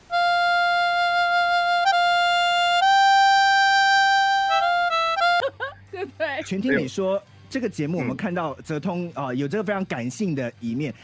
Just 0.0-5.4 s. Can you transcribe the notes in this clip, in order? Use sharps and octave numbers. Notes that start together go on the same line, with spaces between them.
F5
G5
F5
G5
E5
F5
E5
G5
F5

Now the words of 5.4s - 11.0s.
对不对？全听你说。这个节目我们看到泽通啊、有这个非常感性的一面。